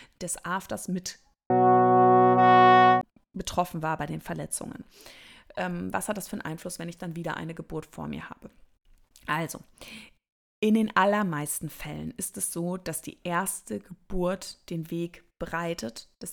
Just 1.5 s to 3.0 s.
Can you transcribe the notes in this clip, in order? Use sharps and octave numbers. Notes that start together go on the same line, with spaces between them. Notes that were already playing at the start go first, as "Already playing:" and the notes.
Already playing: B2 F#3 F#4
F#4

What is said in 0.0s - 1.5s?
des Afters mit